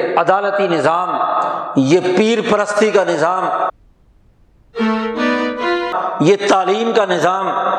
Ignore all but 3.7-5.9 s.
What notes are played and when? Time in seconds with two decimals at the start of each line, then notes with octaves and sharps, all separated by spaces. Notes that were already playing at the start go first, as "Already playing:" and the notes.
4.77 A3 A4 A#4
5.16 B3 D#4 B4 D5
5.59 F4 B4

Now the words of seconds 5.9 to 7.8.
یہ تعلیم کا نظام،